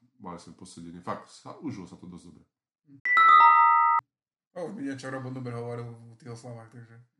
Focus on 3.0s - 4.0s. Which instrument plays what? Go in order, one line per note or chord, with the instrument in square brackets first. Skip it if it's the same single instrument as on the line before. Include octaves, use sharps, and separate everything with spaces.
[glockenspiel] B6
E6
D#6
A#5